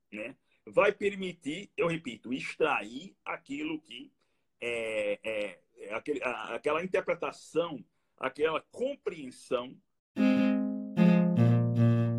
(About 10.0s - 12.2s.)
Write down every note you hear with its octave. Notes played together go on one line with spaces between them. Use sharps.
G#3 C4
F3 G#3
A#2
A#2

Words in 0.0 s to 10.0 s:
né, vai permitir, eu repito, extrair aquilo que é, é, é aquele, a, aquela interpretação, aquela compreensão